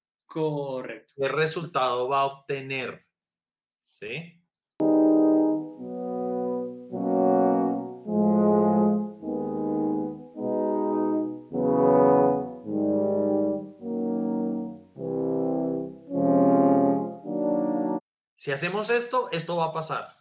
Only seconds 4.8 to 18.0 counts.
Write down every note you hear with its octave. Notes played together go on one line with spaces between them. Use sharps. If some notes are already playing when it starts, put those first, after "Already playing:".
Already playing: D#3 G3 B3 D#4 G#4
B2 F#3 B3
B2 F#3 A#3 C#4 F#4
A2 F3 G#3
D#2 D#3 G#3 B3
B2 G#3 B3 D#4
E2 C#3 F#3 B3
G#2 D#3 G3
F#2 D#3 F#3 A#3
C2 C3 E3
F2 C3 F3 G#3 C#4
D#3 F#3 A#3 D4